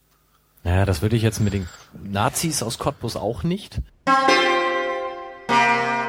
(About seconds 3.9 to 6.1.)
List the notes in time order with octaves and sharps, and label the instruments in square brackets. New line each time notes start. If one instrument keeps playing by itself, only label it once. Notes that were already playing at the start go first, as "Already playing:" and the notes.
[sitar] C4
F4 G4 C5
C3 A#3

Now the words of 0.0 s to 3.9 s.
Naja, das würde ich jetzt mit den Nazis aus Cottbus auch nicht.